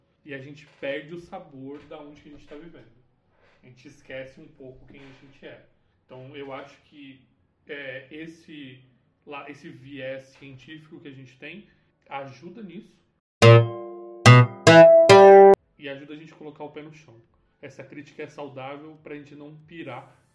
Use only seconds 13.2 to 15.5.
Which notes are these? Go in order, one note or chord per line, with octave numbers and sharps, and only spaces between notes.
A#2
B2
E3
G3